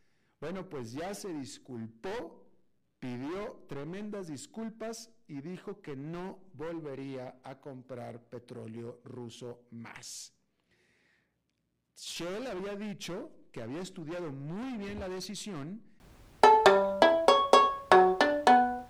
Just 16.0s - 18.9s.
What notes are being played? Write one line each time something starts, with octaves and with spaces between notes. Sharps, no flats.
A4
G3
E4
C#5
C#5
F#3
D4
B3